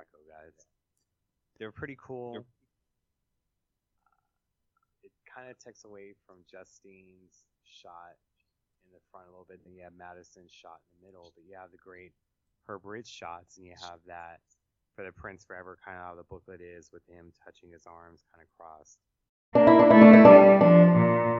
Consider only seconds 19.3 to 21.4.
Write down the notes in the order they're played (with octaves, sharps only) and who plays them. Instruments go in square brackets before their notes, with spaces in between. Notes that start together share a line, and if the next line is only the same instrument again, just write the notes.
[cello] A#3 [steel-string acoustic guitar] D4
[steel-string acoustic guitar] E4
D4
[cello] A3 [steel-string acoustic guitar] E4
[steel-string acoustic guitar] D4
E4
[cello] G3 [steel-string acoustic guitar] D4
[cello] F3 [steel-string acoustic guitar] D4
[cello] A#2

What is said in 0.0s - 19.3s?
echo, guys. They're pretty cool. It kind of takes away from Justine's shot in the front a little bit. Then you have Madison's shot in the middle, but you have the great Herb Ritts shots, and you have that for the Prince 4Ever kind of how the booklet is with him touching his arms kind of crossed,